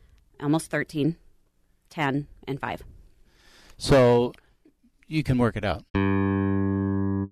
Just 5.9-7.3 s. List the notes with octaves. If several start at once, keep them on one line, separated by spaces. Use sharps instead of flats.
G2